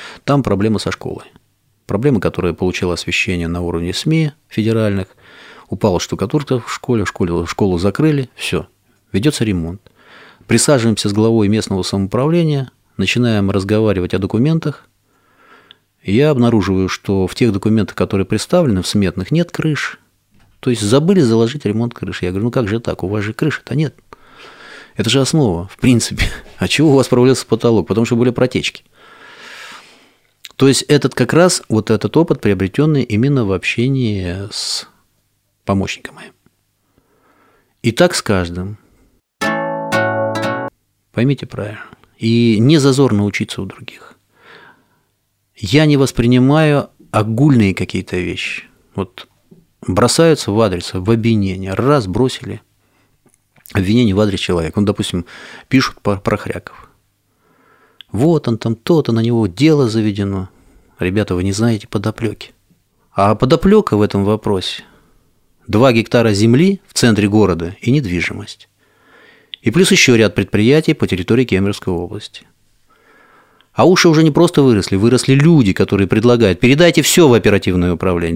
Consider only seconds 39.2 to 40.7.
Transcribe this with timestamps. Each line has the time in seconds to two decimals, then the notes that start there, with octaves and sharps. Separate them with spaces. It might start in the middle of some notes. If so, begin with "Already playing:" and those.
39.41 E3 A3 C#4 A4
39.92 A2 A3 C#4 F#4
40.35 E4
40.42 B2 A3 C#4 F#4